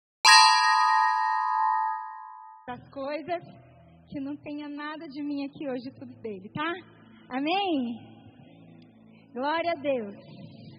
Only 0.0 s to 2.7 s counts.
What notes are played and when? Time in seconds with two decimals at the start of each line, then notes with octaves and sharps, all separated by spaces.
0.25 A5 B5 C6 D#6 G#6 A#6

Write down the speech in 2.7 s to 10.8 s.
as coisas. Que não tenha nada de mim aqui hoje, tudo dele, tá? Amém? Glória a Deus.